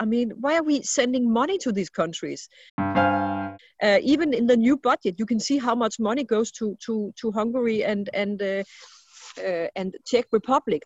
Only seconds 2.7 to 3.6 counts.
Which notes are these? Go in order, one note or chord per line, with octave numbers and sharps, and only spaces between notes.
G2
G2 C5 F5 G#5 F6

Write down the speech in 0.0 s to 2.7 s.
I mean, why are we sending money to these countries?